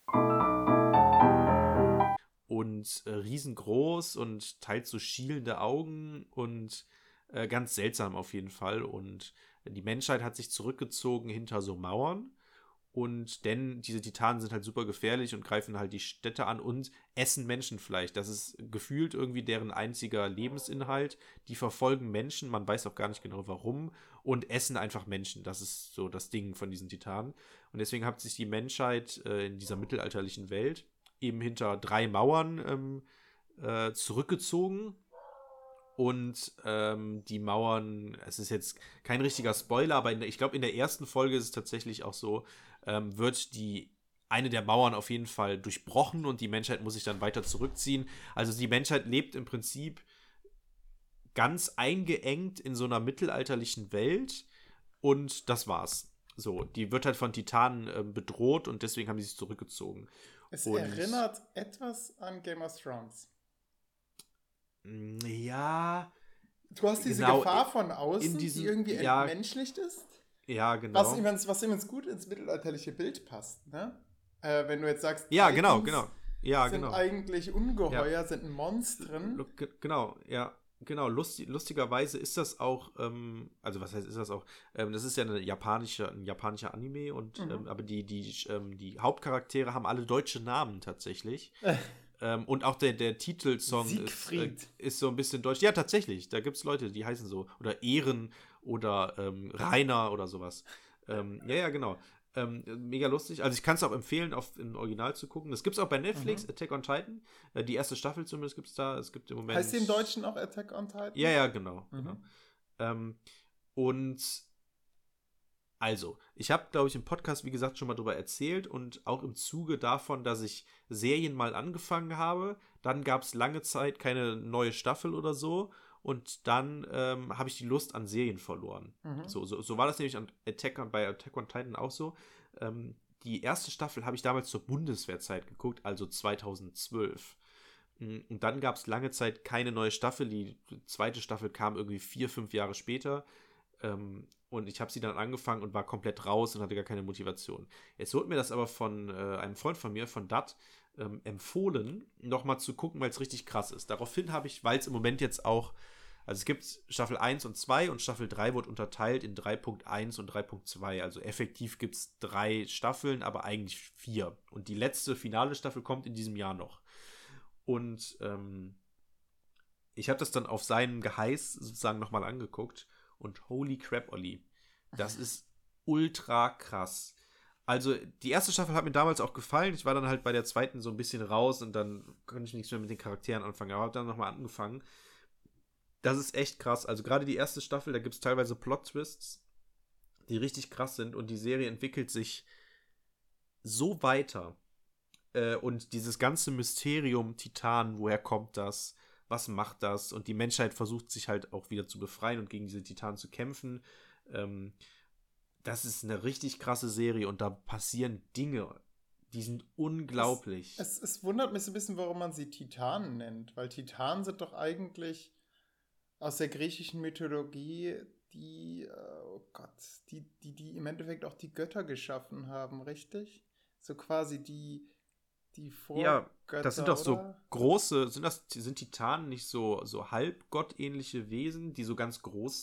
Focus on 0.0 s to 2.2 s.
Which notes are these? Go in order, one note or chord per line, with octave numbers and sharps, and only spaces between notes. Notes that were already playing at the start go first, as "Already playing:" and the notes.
C6
B2 A3 E4 B5 D6
E6
B1 B5 D6
B2 A3 E4 B5 D6
E1 F#5 A5
A5
E2 B2 G3 G5 B5
E1
E2 B2 G3
G5 B5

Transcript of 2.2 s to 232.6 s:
und äh, riesengroß und teils so schielende Augen und äh, ganz seltsam auf jeden Fall. Und die Menschheit hat sich zurückgezogen hinter so Mauern. Und denn diese Titanen sind halt super gefährlich und greifen halt die Städte an und essen Menschenfleisch. Das ist gefühlt irgendwie deren einziger Lebensinhalt. Die verfolgen Menschen, man weiß auch gar nicht genau warum, und essen einfach Menschen. Das ist so das Ding von diesen Titanen. Und deswegen hat sich die Menschheit äh, in dieser mittelalterlichen Welt eben hinter drei Mauern ähm, äh, zurückgezogen und ähm, die Mauern, es ist jetzt kein richtiger Spoiler, aber in der, ich glaube, in der ersten Folge ist es tatsächlich auch so, ähm, wird die eine der Mauern auf jeden Fall durchbrochen und die Menschheit muss sich dann weiter zurückziehen. Also die Menschheit lebt im Prinzip ganz eingeengt in so einer mittelalterlichen Welt und das war's. So, die wird halt von Titanen äh, bedroht und deswegen haben die sich zurückgezogen. Es Und- erinnert etwas an Game of Thrones. Mm, Ja, Du hast diese Genau, Gefahr von außen, in diesem- die irgendwie ja. entmenschlicht ist. ja, genau. Was, ihm, was jetzt gut ins mittelalterliche Bild passt, ne? Äh, wenn du jetzt sagst, Ja, genau, Titans, genau. Ja, sind genau. eigentlich Ungeheuer, Ja. sind Monstren. Ge- Genau, ja. Genau, Lusti lustigerweise ist das auch, ähm, also was heißt ist das auch, ähm, das ist ja eine japanische, ein japanischer Anime und Mhm. ähm, aber die, die, ähm, die Hauptcharaktere haben alle deutsche Namen tatsächlich. ähm, und auch der, der Titelsong ist, äh, ist so ein bisschen deutsch. Ja, tatsächlich, da gibt's Leute, die heißen so. Oder Ehren oder ähm, Rainer oder sowas. Ähm, ja, ja, genau. Ähm, mega lustig. Also ich kann es auch empfehlen, auf im Original zu gucken. Das gibt's auch bei Netflix, Mhm. Attack on Titan. Äh, die erste Staffel zumindest gibt's da. Es gibt im Moment. Heißt die im Deutschen auch Attack on Titan? Ja, ja, genau. Mhm. genau. Ähm, und also, ich habe, glaube ich, im Podcast, wie gesagt, schon mal drüber erzählt und auch im Zuge davon, dass ich Serien mal angefangen habe. Dann gab es lange Zeit keine neue Staffel oder so. Und dann ähm, habe ich die Lust an Serien verloren. Mhm. So, so, so war das nämlich an Attack on, bei Attack on Titan auch so. Ähm, die erste Staffel habe ich damals zur Bundeswehrzeit geguckt, also 2012. Mm, Und dann gab es lange Zeit keine neue Staffel. Die zweite Staffel kam irgendwie vier, fünf Jahre später. Ähm, und ich habe sie dann angefangen und war komplett raus und hatte gar keine Motivation. Jetzt wurde mir das aber von äh, einem Freund von mir, von Dat, ähm, empfohlen, nochmal zu gucken, weil es richtig krass ist. Daraufhin habe ich, weil es im Moment jetzt auch, also es gibt Staffel 1 und 2 und Staffel 3 wird unterteilt in 3.1 und 3.2. Also effektiv gibt es drei Staffeln, aber eigentlich vier. Und die letzte finale Staffel kommt in diesem Jahr noch. Und ähm, ich habe das dann auf seinen Geheiß sozusagen nochmal angeguckt und holy crap, Olli, das ist ultra krass. Also die erste Staffel hat mir damals auch gefallen. Ich war dann halt bei der zweiten so ein bisschen raus und dann konnte ich nichts mehr mit den Charakteren anfangen. Aber habe dann nochmal angefangen. Das ist echt krass. Also gerade die erste Staffel, da gibt es teilweise Plot-Twists, die richtig krass sind und die Serie entwickelt sich so weiter. Äh, und dieses ganze Mysterium Titan, woher kommt das? Was macht das? Und die Menschheit versucht sich halt auch wieder zu befreien und gegen diese Titanen zu kämpfen. Ähm, das ist eine richtig krasse Serie und da passieren Dinge, die sind unglaublich. Es, es wundert mich so ein bisschen, warum man sie Titanen nennt, weil Titanen sind doch eigentlich aus der griechischen Mythologie die, äh, oh Gott, die, die, die im Endeffekt auch die Götter geschaffen haben, richtig? So quasi die, die ja, Vorgötter, das sind doch so oder? große, sind das, sind Titanen nicht so, so halb gottähnliche Wesen, die so ganz groß